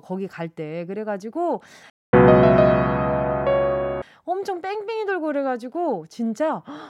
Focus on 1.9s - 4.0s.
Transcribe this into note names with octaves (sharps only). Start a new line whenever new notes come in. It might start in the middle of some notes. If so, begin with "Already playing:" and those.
C#2 B2 F#3 B4
D#5
E5
D#5
C#5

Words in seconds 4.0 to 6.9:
엄청 뺑뺑이 돌고 그래가지고 진짜